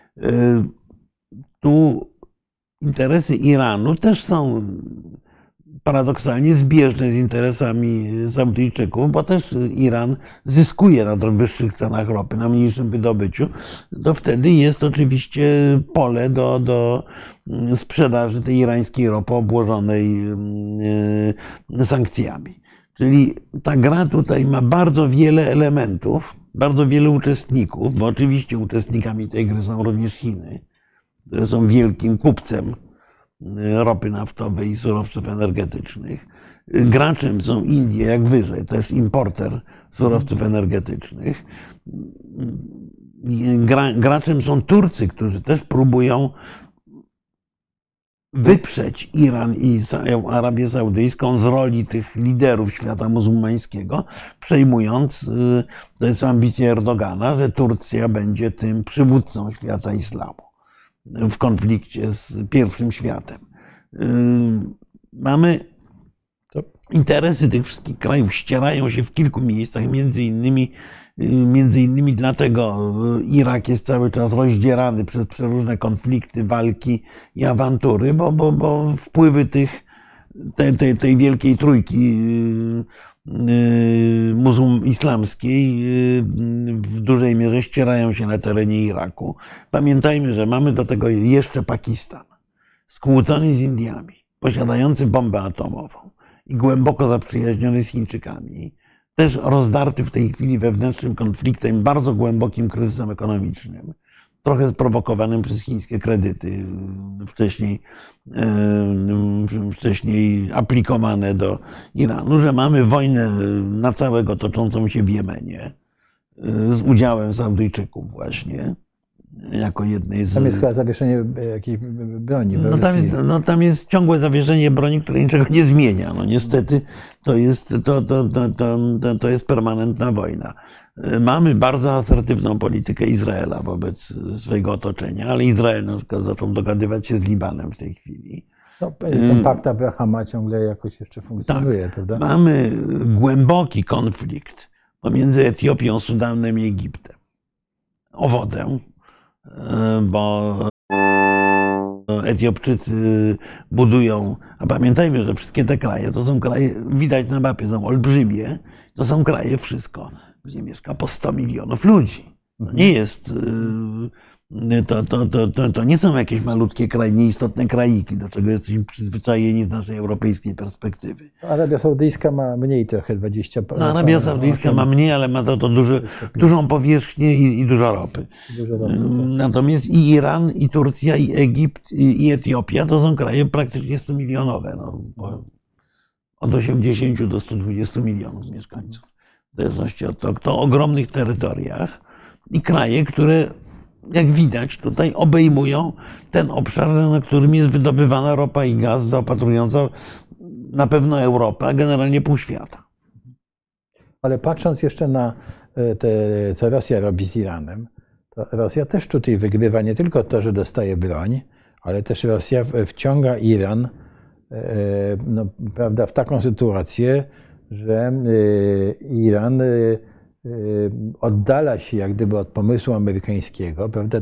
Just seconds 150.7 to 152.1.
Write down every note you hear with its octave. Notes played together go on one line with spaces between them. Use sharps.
G2 A5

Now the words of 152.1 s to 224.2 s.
Etiopczycy budują, a pamiętajmy, że wszystkie te kraje to są kraje, widać na mapie, są olbrzymie, to są kraje wszystko, gdzie mieszka po 100 milionów ludzi. Nie jest to, to, to, to, to nie są jakieś malutkie kraje, nieistotne krajiki, do czego jesteśmy przyzwyczajeni z naszej europejskiej perspektywy. Arabia Saudyjska ma mniej trochę, 20 no, Arabia Saudyjska ma mniej, ale ma za to duży, dużą powierzchnię i, i dużo ropy. Dużo ropy tak. Natomiast i Iran, i Turcja, i Egipt, i, Etiopia to są kraje praktycznie 100 milionowe. No, od 80 do 120 milionów mieszkańców. W zależności od tego, to o ogromnych terytoriach i kraje, które jak widać tutaj obejmują ten obszar, na którym jest wydobywana ropa i gaz, zaopatrująca na pewno Europę, a generalnie pół świata. Ale patrząc jeszcze na e, te, co Rosja robi z Iranem, to Rosja też tutaj wygrywa nie tylko to, że dostaje broń, ale też Rosja wciąga Iran e, no, prawda, w taką sytuację, że e, Iran oddala się jak gdyby od pomysłu amerykańskiego, prawda?